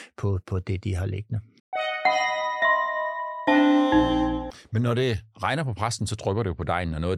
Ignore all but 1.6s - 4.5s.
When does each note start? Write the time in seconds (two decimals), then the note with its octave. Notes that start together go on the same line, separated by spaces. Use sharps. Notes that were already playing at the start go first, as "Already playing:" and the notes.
1.73 D#5 F#5
2.05 D#5 F#5 B5 A#6
2.62 E5 C6
3.47 C4 D4 E5 A5
3.92 A#1 D#4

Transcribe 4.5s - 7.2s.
Men når det regner på præsten, så trykker det jo på dejen, og noget af